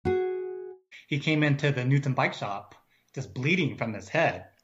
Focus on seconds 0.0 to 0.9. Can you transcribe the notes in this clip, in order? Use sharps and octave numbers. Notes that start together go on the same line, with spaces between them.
F#4 G#4